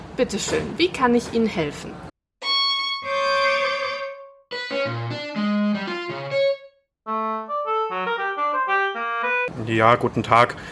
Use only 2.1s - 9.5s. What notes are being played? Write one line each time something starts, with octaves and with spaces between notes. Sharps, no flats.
C#6
C5 C#5 D6 D#6 G6 A6
B4
C#4
A#2
D4
G#3
G3
F4
C#3
C#5
A3
D5
A4
F#3
A#4
G4
D4
C5
G4
A#3
B4